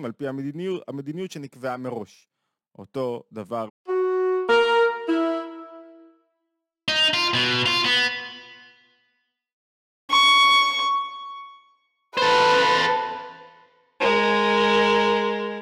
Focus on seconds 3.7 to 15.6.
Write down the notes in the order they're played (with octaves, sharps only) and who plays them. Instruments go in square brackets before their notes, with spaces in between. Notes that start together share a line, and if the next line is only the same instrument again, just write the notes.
[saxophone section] F#4
A#4
E4
[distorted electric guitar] D#4
F4
B2
F4
B3
[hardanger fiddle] C#6
[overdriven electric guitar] A4 C5 [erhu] B4
[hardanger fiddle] G#3 A#4